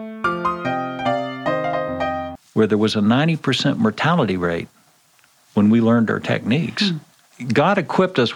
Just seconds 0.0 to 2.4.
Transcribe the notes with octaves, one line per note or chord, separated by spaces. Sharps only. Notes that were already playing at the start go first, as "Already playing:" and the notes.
Already playing: A3
F3 D6 F6
C6 D#6
C3 D#5 G5
G5
C3 D5 F5
D#3 C5 D#5
F5
C5 D#5
F2
D#5 G5